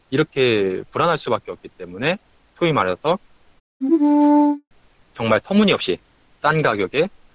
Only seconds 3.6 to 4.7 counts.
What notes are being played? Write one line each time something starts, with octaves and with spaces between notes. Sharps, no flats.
C4
E4
D4